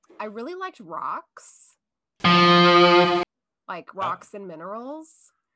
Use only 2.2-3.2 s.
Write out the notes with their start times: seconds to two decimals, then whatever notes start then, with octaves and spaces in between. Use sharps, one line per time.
2.25 F3